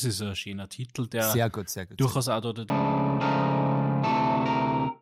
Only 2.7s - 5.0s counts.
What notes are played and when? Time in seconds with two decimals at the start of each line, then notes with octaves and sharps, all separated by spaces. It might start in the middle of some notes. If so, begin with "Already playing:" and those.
Already playing: C#2 C#3 F3 A3 D4 A4
3.21 C#2 C#3 F3 A3 D4 A#4
4.04 D2 C3 E3 A3 A4
4.46 A#4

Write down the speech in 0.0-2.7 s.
ist ein schöner Titel, der Sehr gut, sehr gut. durchaus auch dort